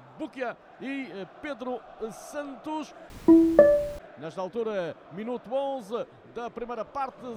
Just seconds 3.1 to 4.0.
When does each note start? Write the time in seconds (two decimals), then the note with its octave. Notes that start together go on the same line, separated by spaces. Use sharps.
3.28 E4
3.59 D5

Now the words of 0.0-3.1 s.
Bukia e Pedro Santos.